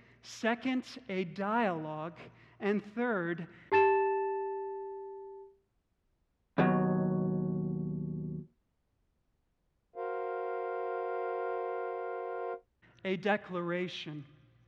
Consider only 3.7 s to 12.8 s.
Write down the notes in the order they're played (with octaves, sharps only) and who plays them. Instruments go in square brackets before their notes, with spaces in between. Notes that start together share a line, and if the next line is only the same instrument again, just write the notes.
[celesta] G4 A5 A6 E7
[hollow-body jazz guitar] D#2 B2 F#3
[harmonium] F#4 A#4 C5 F5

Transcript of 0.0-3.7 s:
second, a dialogue, and third,